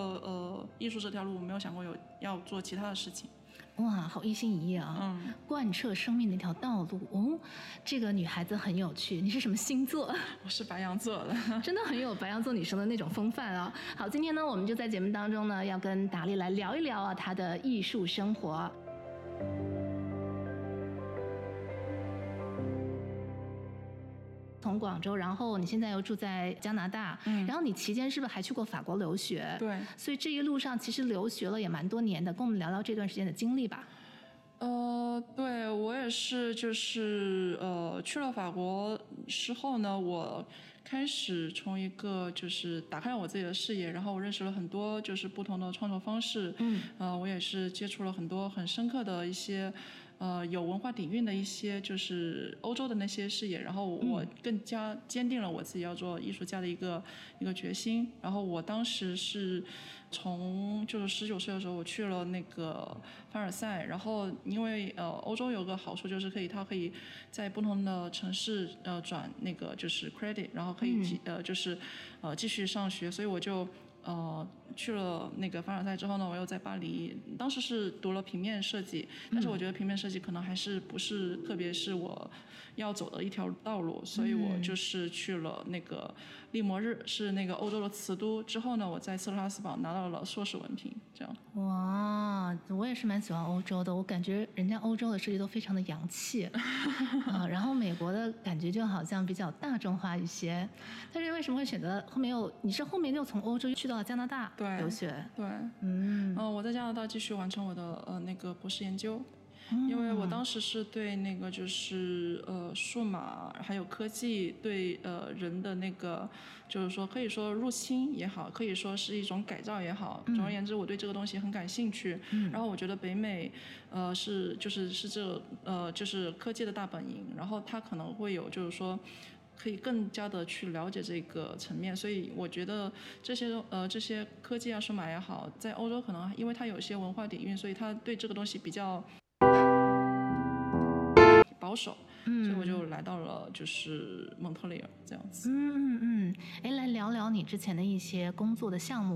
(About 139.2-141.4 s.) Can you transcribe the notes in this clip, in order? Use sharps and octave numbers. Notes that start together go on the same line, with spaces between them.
C3 G4 B4
G3
E2
E2
A2 F4 A4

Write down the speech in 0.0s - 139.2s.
嗯、呃艺术这条路，我没有想过有要做其他的事情。哇，好一心一意啊！嗯，贯彻生命的一条道路哦。这个女孩子很有趣，你是什么星座？我是白羊座的， 真的很有白羊座女生的那种风范啊。好，今天呢，我们就在节目当中呢，要跟达利来聊一聊啊，她的艺术生活。从广州，然后你现在又住在加拿大，嗯，然后你期间是不是还去过法国留学？对，所以这一路上其实留学了也蛮多年的，跟我们聊聊这段时间的经历吧。呃，对，我也是，就是呃去了法国之后呢，我开始从一个就是打开了我自己的视野，然后我认识了很多就是不同的创作方式，嗯，呃，我也是接触了很多很深刻的一些。呃，有文化底蕴的一些就是欧洲的那些视野，然后我更加坚定了我自己要做艺术家的一个一个决心。然后我当时是从就是十九岁的时候，我去了那个凡尔赛。然后因为呃，欧洲有个好处就是可以，它可以 在不同的城市呃转那个就是 credit，然后可以继呃就是 呃继续上学，所以我就。呃，去了那个凡尔赛之后呢，我又在巴黎，当时是读了平面设计，但是我觉得平面设计可能还是不是特别是我要走的一条道路，所以我就是去了那个利摩日，是那个欧洲的瓷都。之后呢，我在斯特拉斯堡拿到了硕士文凭，这样。哇，我也是蛮喜欢欧洲的，我感觉人家欧洲的设计都非常的洋气，啊， 然后美国的感觉就好像比较大众化一些。但是为什么会选择后面又？你是后面又从欧洲去到？到加拿大留学，对，嗯，呃，我在加拿大继续完成我的呃那个博士研究，嗯，因为我。当时是对那个就是呃数码还有科技对呃人的那个就是说可以说入侵也好，可以说是一种改造也好，总而言之，我对这个东西很感兴趣。嗯，然后我觉得北美呃是就是是这呃就是科技的大本营，然后它可能会有就是说。可以更加的去了解这个层面，所以我觉得这些呃这些科技啊数码也好，在欧洲可能因为它有一些文化底蕴，所以它对这个东西比较